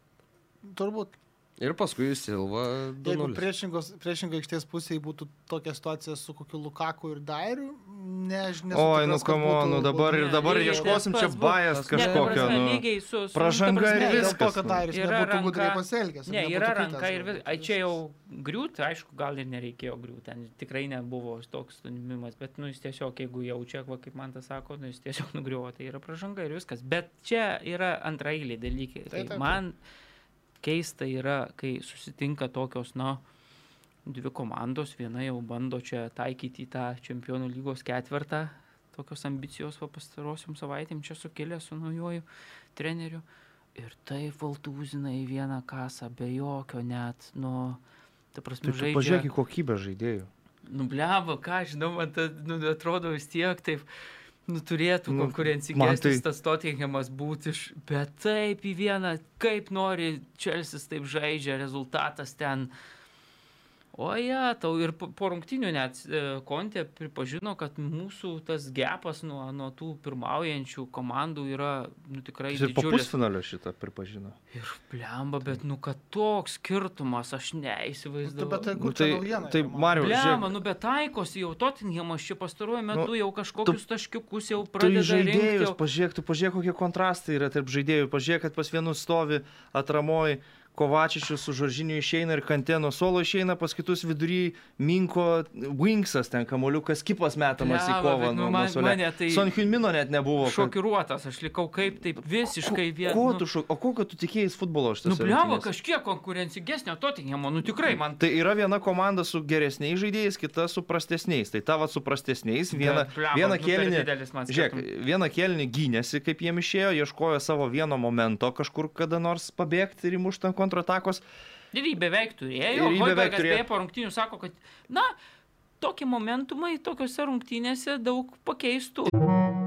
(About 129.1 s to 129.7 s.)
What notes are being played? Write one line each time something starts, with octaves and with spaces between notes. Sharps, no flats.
A2
D#3
F#3